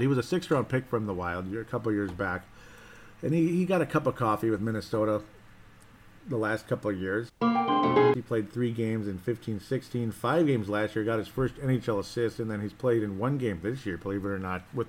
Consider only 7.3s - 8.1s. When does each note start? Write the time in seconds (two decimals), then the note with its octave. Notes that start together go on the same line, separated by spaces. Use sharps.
7.41 A#3 B5 D6
7.55 G5
7.68 G#3 C4 D4 C6 G7
7.83 F2 B2 A3
7.96 B2 D#4 G#4 G#5